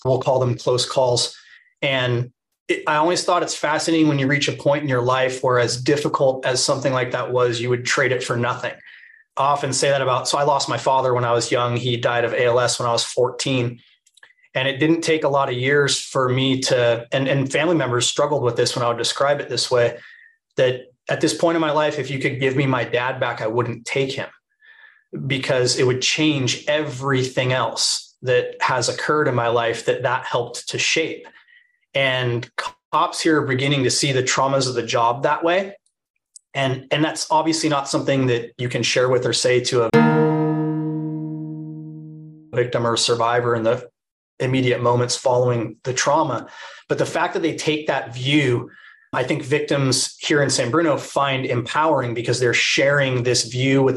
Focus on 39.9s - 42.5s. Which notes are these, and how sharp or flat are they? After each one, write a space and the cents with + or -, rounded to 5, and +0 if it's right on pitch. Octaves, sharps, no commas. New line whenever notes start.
D#3 +0 A#3 -15 E4 -40